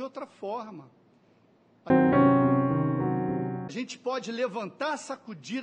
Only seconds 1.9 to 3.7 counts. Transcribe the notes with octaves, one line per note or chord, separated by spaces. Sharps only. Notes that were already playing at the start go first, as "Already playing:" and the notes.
Already playing: D#3 F#3 C4
C3 C#4
C3
D#3
F#3
C3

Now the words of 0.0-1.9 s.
outra forma. A